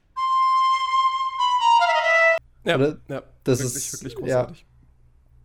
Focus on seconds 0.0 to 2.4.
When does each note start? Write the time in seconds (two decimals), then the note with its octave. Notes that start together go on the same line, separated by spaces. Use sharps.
0.16 C6
1.38 B5
1.59 A#5
1.80 F5
1.87 E5
1.93 D#5
2.02 E5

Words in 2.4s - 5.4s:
Ja, ja das wirklich, ist wirklich großartig. Ja.